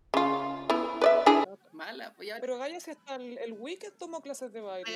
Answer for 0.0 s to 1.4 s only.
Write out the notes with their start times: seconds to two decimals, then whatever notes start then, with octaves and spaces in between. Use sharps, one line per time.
0.14 C#3 F4
0.70 B3 E4
1.01 B4 D5 E5
1.26 D4 E4 G#4